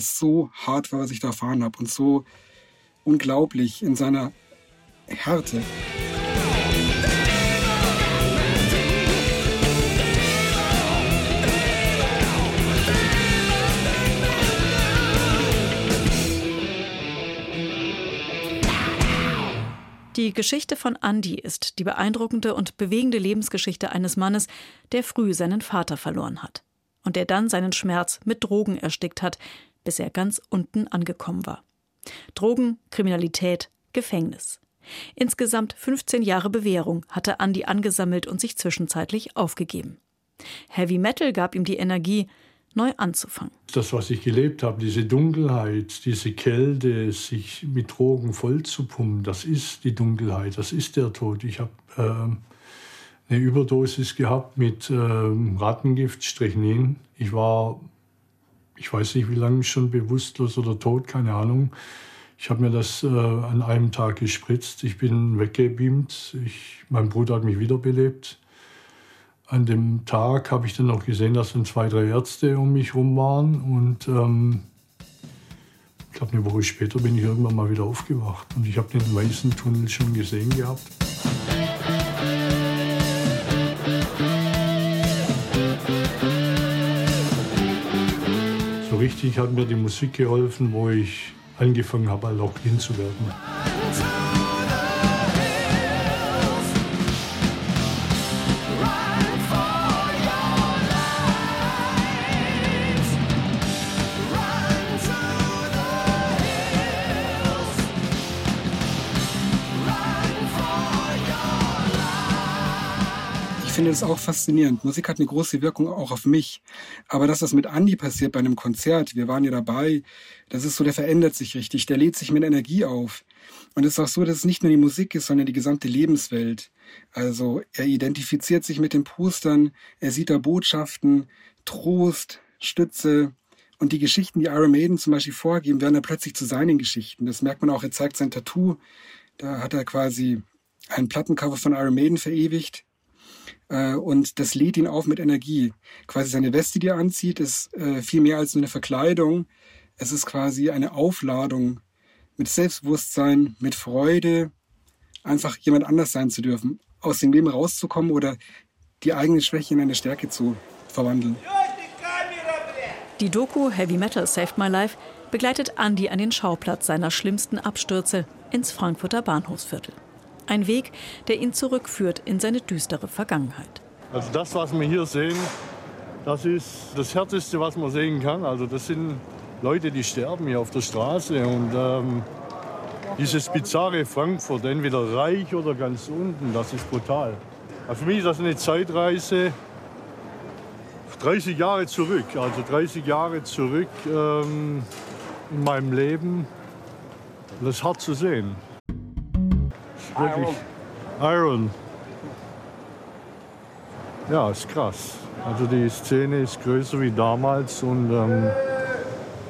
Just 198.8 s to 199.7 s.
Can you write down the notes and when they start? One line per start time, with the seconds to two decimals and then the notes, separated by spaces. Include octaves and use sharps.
198.89 G1
199.17 D3
199.34 F#3
199.51 C#2